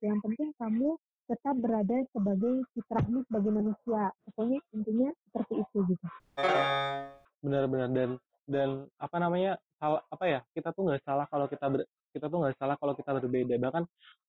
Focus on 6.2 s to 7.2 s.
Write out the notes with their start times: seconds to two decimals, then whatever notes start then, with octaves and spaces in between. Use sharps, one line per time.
6.38 C#3
6.43 F#3
6.48 D#3
6.54 C#3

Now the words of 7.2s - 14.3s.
Benar-benar dan dan apa namanya salah apa ya kita tuh nggak salah kalau kita ber, kita tuh nggak salah kalau kita berbeda. Bahkan